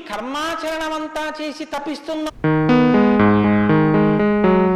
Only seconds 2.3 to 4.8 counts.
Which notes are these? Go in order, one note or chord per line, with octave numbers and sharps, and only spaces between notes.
D#3
B3
G#3
G#2
G#3
D#3
G#3
G#3
F#3